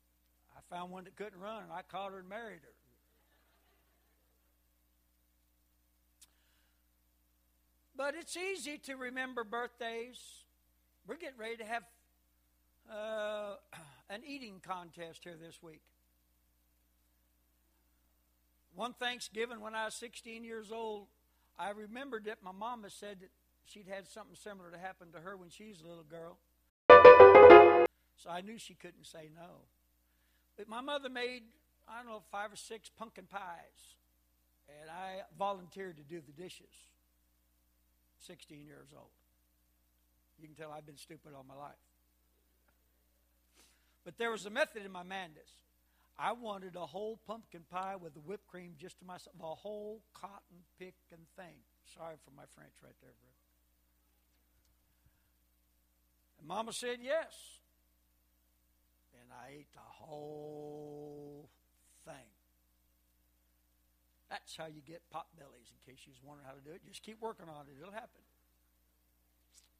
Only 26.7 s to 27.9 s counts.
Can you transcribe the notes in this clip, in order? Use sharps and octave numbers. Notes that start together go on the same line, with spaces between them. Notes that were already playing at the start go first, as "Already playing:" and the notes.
B4 D5
B4 D5
G4 B4
G#4 C5
B4
F4 G#4